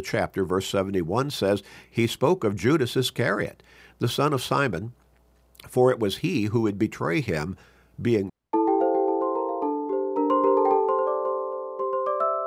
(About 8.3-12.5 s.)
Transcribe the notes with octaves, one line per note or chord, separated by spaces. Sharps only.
E4 A4 A5
G4 G5
A4 C5 F5
G4 G5
E4 A4 A5
C5 C6
A4 A#4 C5 A#5
F5
D4 A4 A5
G4 C5
D4 A#4 A#5
C5 C6
G4 A#4 C5 A#5
A4 A5
G5
G4 A4 A5
C5 C6
C5
D5 D6
G4 C5 C6
C5
G4 C5 C6
C5 C6
D5 D6
E5 E6